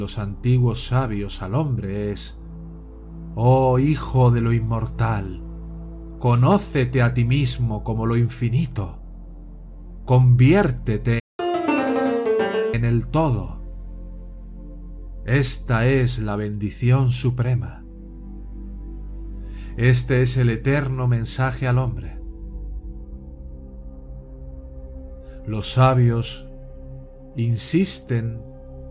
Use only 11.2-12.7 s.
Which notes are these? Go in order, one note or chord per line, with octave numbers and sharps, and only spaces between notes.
F4
E4
E4
D4
C4
A#3
C4
A#3
A3
G3
A3